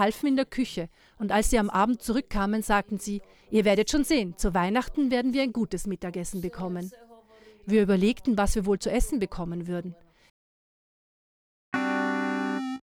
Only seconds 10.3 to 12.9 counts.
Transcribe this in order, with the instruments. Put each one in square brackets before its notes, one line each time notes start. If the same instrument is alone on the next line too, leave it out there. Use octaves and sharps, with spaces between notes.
[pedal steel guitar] G3 D4 F#4 [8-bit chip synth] C4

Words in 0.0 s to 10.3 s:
halfen in der Küche, und als sie am Abend zurückkamen, sagten sie, ihr werdet schon sehen, zu Weihnachten werden wir ein gutes Mittagessen bekommen. Wir überlegten, was wir wohl zu essen bekommen würden.